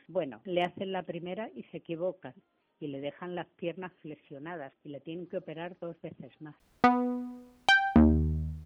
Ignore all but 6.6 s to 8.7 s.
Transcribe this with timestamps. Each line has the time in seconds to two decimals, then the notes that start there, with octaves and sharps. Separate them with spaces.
6.84 B3
7.69 G5
7.96 D#2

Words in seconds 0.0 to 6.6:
Bueno, le hacen la primera y se equivocan y le dejan las piernas flexionadas y le tienen que operar dos veces más.